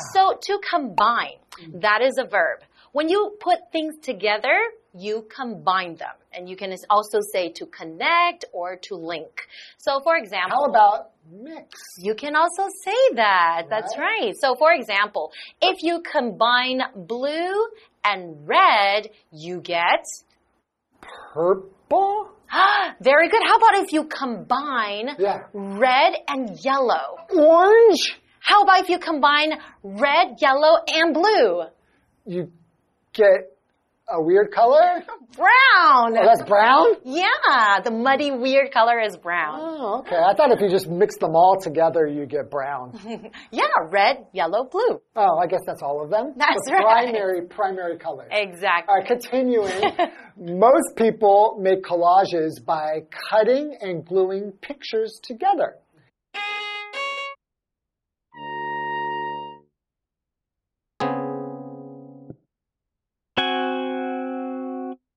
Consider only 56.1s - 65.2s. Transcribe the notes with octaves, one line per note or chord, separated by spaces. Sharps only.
G#4
C#5
D2 A#5
C#3 B3 C4 G#4
C4 F#4 F#5 G#5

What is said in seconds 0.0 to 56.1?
So, to combine, Mm. that is a verb. When you put things together, you combine them. And you can also say to connect or to link. So, for example, How about mix? you can also say that. That's Right. right. So, for example, if you combine blue and red, you get. Purple? Very good. How about if you combine Yeah. red and yellow? Orange? How about if you combine red, yellow, and blue? You get a weird color? Brown. Oh, that's brown? Yeah, the muddy, weird color is brown. Oh, okay. I thought if you just mix them all together, you get brown. Yeah, red, yellow, blue. Oh, I guess that's all of them. That's the right. Primary, primary colors. Exactly. All right, continuing. Most people make collages by cutting and gluing pictures together.